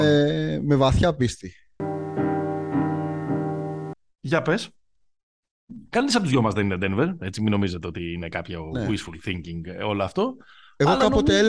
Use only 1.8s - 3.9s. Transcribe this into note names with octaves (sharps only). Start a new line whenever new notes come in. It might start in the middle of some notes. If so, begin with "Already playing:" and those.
Already playing: G2 D#3 G3
G2 D#3 G3
G2 D#3 G3
G2 D#3 G3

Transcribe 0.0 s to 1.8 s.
με, με βαθιά πίστη.